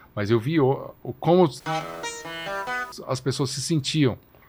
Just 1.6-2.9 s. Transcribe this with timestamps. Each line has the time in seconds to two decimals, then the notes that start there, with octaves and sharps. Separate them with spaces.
1.66 D#3
1.81 E2
2.03 A#4
2.25 E3
2.46 G3
2.67 B3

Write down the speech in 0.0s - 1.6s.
mas eu vi o, o- como